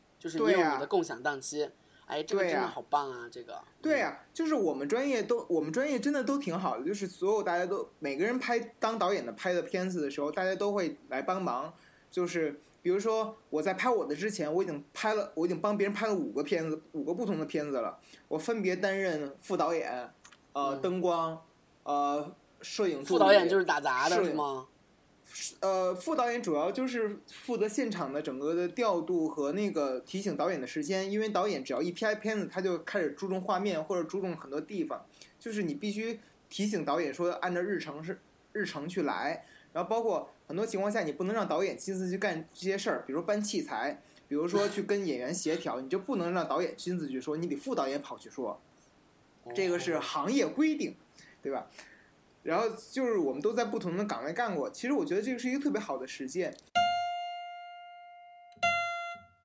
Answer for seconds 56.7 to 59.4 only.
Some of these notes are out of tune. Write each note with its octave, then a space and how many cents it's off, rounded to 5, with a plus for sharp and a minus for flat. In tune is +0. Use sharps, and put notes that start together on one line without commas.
F5 +10
F5 -25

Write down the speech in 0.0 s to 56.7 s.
就是你有你的共享档期。哎，这个真的好棒啊！这个对呀、就是我们专业都，我们专业真的都挺好的，就是所有大家都每个人拍当导演的拍的片子的时候，大家都会来帮忙。就是比如说我在拍我的之前，我已经拍了，我已经帮别人拍了五个片子，五个不同的片子了，我分别担任副导演、呃嗯灯光、呃摄影助理。副导演就是打杂的是吗？呃，副导演主要就是负责现场的整个的调度和那个提醒导演的时间，因为导演只要一拍片子，他就开始注重画面或者注重很多地方，就是你必须提醒导演说按照日程是日程去来，然后包括很多情况下你不能让导演亲自去干这些事儿，比如搬器材，比如说去跟演员协调，你就不能让导演亲自去说，你得副导演跑去说，这个是哦。行业规定，对吧？然后就是我们都在不同的岗位干过，其实我觉得这个是一个特别好的实践，